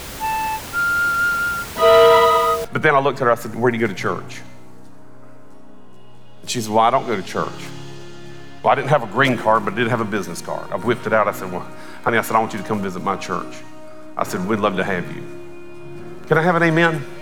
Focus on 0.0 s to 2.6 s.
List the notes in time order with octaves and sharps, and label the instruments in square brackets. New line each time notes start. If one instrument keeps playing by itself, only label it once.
[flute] A5
F6
[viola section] A#4 E5 B5 [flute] D#6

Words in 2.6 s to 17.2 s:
But then I looked at her, I said, Where do you go to church? And she said, Well, I don't go to church. Well, I didn't have a green card, but I did have a business card. I whipped it out. I said, Well, honey, I said, I want you to come visit my church. I said, We'd love to have you. Can I have an amen?